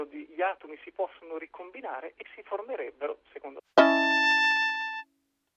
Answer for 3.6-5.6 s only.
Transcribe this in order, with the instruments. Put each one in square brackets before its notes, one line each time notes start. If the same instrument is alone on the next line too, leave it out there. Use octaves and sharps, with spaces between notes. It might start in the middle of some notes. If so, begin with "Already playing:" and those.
[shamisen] C#4 E4 D#5 [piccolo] A5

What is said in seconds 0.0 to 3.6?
di, gli atomi si possono ricombinare e si formerebbero, secondo